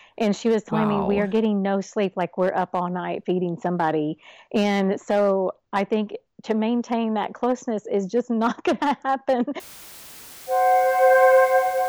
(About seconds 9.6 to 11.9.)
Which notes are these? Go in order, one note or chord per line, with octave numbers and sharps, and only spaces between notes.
C5 F#5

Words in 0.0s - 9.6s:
and she was telling wow. me we are getting no sleep like we're up all night feeding somebody and so i think to maintain that closeness is just not going to happen